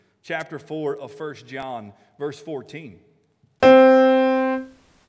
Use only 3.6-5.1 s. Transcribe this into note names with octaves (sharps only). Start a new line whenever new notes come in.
C4